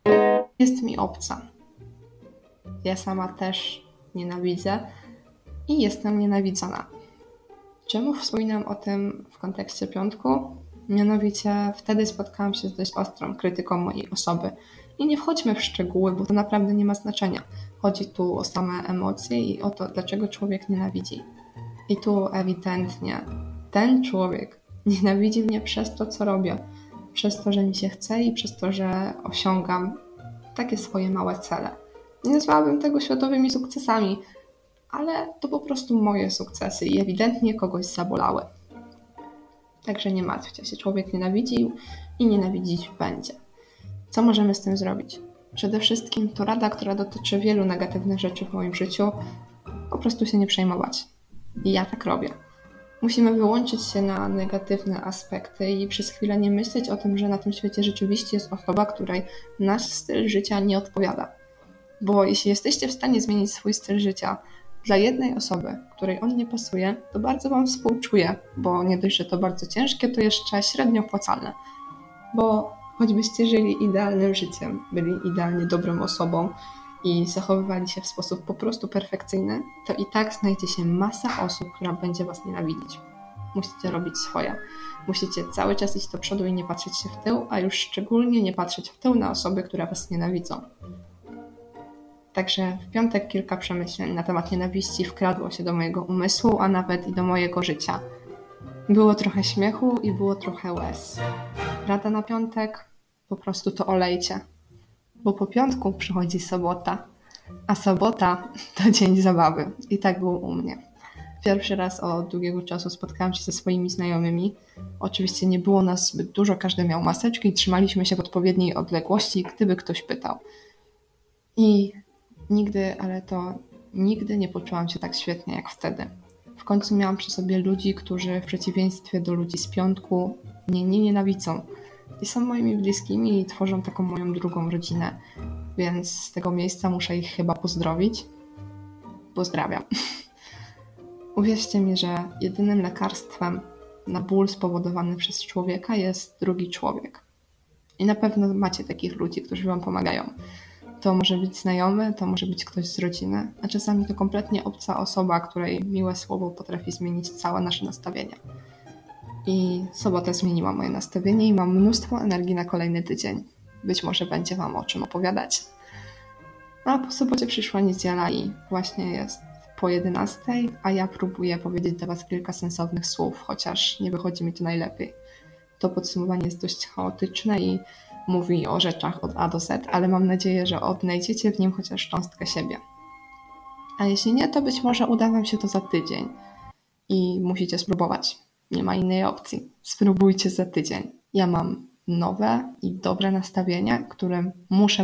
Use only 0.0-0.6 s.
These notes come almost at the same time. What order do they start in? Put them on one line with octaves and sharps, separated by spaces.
G#3 B3 D#4